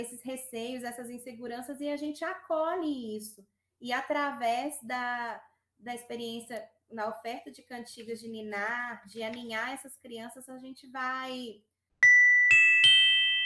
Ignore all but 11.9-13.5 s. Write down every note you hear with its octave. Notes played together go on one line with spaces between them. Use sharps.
B6
E7
G7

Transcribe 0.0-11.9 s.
esses receios, essas inseguranças, e a gente acolhe isso. E através da, da experiência na oferta de cantigas de ninar, de aninhar essas crianças, a gente vai